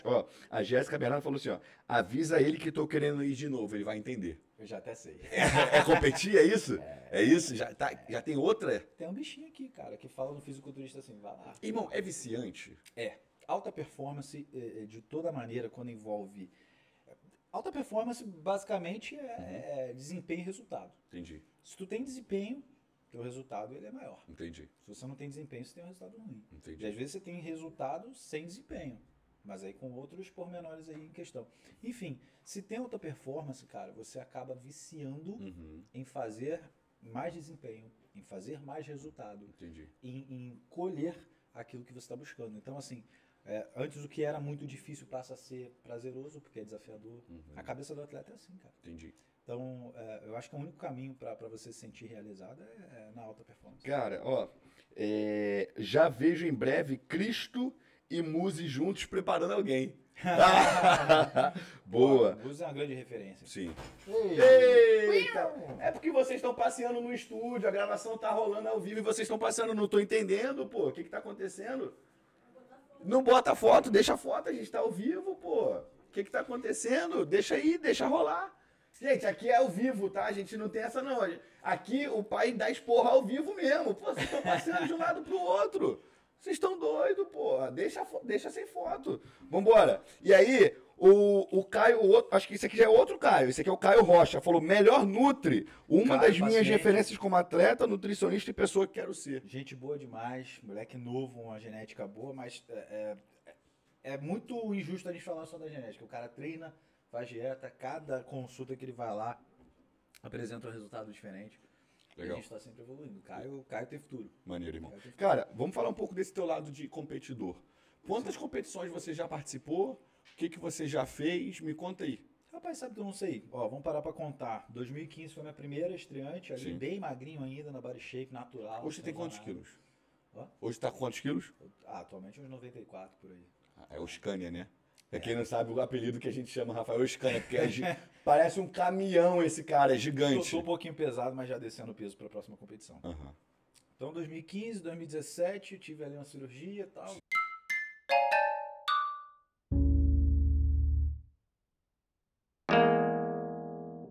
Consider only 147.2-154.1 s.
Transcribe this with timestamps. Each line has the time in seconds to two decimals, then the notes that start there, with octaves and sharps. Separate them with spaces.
147.32 E6 C7
147.70 A6 C7
148.09 C#5 D5 F5 G#5 A#5
148.32 D5 D#5 G#5 A5 G6 A6
148.88 D6 D#6 F#6
149.72 D1 G#1 A2 C#4
152.69 E2 G#3 A#3